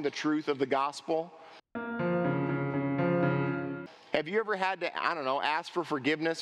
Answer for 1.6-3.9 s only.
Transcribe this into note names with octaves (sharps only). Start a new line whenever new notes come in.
A#3
F3
C#3
C#3
C#3
F3
C#3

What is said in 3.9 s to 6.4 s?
Have you ever had to, I don't know, ask for forgiveness